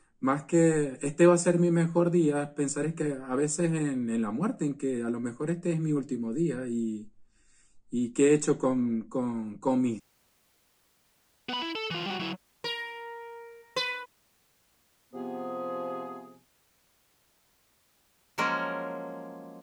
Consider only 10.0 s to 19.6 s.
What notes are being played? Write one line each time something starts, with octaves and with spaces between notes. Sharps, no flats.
B3 B5
E4
A4
E3 F4
G3 F#4
F#3 E4
A#4
B4
C3 F3 B3 G#4
F3 F#3 G#3 A#3 C#4 A#4